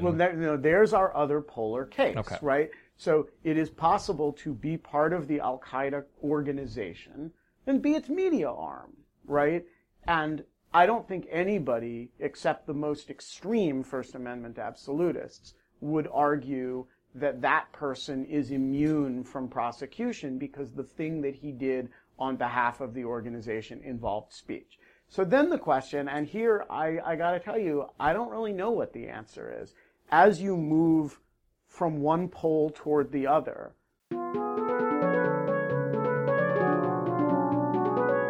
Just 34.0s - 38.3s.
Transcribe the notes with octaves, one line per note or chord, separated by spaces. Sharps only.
B3 F4
B3 G#4
B3 A4
B4
B3 A4
D4
F3 C#5
B4
D3 A4
G#3 C#5
C#3 B4
A3 A4
B4
C#3
C#5
F3 D5
C#5
G#4
F3 F#4
D4
F4
B2 F#4
B2 F4
D4
F#3 C#4
B2 D4
G#3 F#4
G#4
B3 B4
C#5